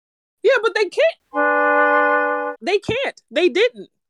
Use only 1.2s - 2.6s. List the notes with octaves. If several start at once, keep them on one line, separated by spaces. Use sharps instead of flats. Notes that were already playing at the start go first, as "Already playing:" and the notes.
D4 B4 G#5 C6